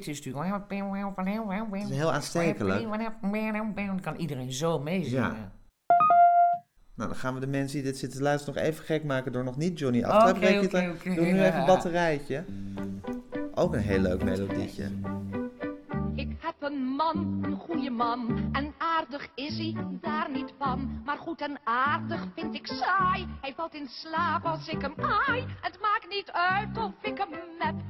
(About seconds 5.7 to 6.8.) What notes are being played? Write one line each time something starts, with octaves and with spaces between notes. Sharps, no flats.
F5
D#6
F5